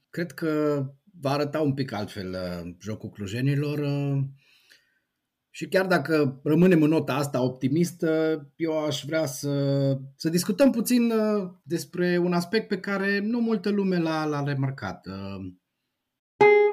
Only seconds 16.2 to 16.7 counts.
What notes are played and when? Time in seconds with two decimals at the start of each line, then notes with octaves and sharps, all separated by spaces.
16.41 G#4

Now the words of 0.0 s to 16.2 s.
Cred că va arăta un pic altfel uh, jocul clujenilor uh, și chiar dacă rămânem în nota asta optimistă, eu aș vrea să, să discutăm puțin despre un aspect pe care nu multă lume l-a, l-a remarcat,